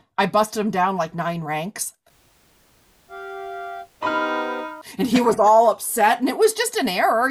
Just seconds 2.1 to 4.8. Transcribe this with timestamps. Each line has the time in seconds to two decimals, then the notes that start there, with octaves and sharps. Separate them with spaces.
3.10 G4 F5
4.03 B3 D#4 G4 C5 B5 F6